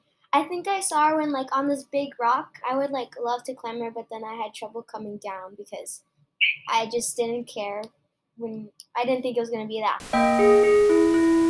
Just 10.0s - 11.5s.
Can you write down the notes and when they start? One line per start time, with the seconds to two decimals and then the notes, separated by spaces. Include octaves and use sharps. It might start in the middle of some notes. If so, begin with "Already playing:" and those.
10.13 A#3 D#5 G5
10.39 G#4
10.64 G#4
10.89 E4
11.14 E4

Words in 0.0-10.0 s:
I think I saw her when like on this big rock. I would like love to climb her, but then I had trouble coming down because I just didn't care when I didn't think it was gonna be that